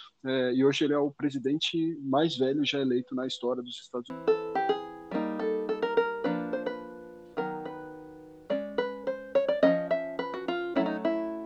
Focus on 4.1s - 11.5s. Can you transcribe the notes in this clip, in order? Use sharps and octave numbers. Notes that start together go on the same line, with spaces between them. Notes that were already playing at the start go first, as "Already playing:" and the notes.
Already playing: E3 C4
A4
G4
G#4
G3 A#3 D#4
A4
A4
A#4
A#4
F3 A#3 D4 B4
C5
B4
D#3 F#3 B3 A#4
B4
G#3 C#4 D5
B4
C5
C#5
D5
F3 A#3 C#4 D#5
E5
B4
F#4
F4
F#3 A3 C#4 E4
D#4
E4